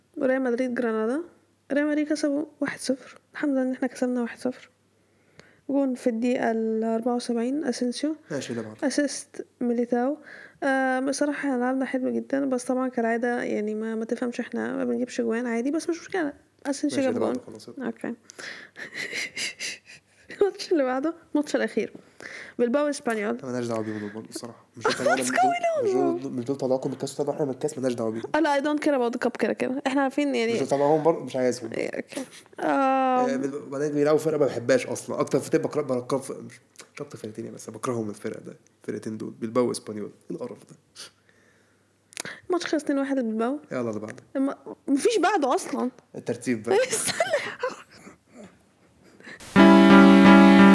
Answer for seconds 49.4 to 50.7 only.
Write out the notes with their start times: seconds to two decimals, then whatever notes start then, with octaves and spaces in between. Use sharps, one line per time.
49.56 G3 C#4 E4
49.90 G3 C#4 E4
50.25 G3 C#4 E4
50.59 G3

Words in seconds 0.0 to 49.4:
ريال مدريد جرانادا. ريال مدريد كسبوا 1-0 الحمد لله إن إحنا كسبنا 1-0 جون في الدقيقة ال 74 أسينسيو. ماشي assist ميليتاو. آه بصراحة لعبنا حلو جدا بس طبعا كالعادة يعني ما, ما تفهمش إحنا ما بنجيبش جوان عادي بس مش مشكلة. أسينسيو جاب جون. okay. الماتش اللي بعده الماتش الأخير. بلباو إسبانيول. مالناش دعوة بيهم دول برضه الصراحة. مش مش دول مش طلعوكم من الكاس طبعا إحنا من الكاس مالناش دعوة بيهم. لا I don't care about cup كده كده. إحنا عارفين مش يعني دول طلعوهم برضه؟ مش عايزهم. أوكي آه، بعدين بيلعبوا فرقة ما بحبهاش أصلا. أكتر فرقتين بكره بكره مش مش أكتر فرقتين بس بكرههم الفرقة ده الفرقتين دول. بلباو اسبانيول إيه القرف ده؟ الماتش خلص 2-1 لبلباو يلا اللي بعده. الم- مفيش بعده أصلا. الترتيب بقى.